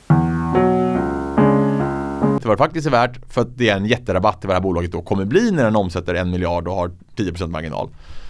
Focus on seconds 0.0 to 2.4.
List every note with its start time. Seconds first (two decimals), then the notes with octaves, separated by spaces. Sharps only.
0.10 E2
0.53 B2 F#3
0.95 C#2
1.37 C#3 G#3 D4
1.80 C#2
2.22 C#3 G#3